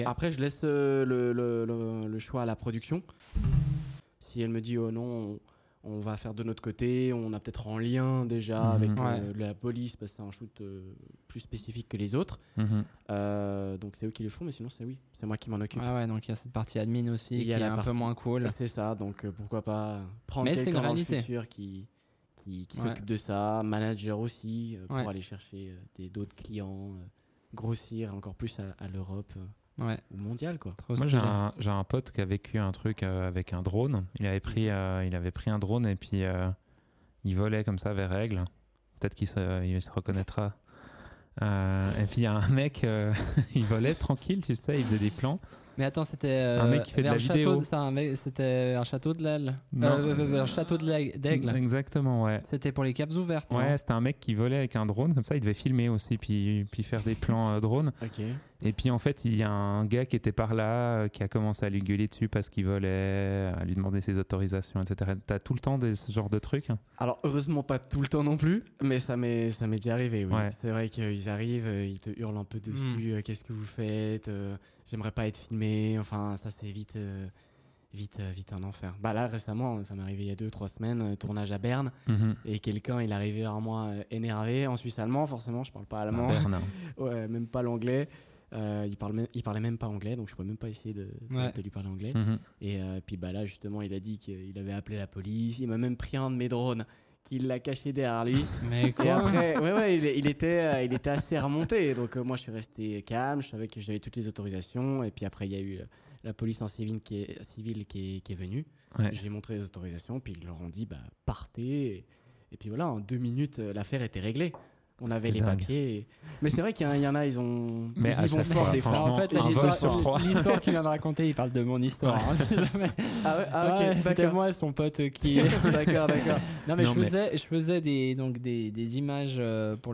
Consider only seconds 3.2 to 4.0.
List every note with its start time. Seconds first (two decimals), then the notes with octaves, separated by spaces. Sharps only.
3.35 G#3
3.44 C3
3.52 D#3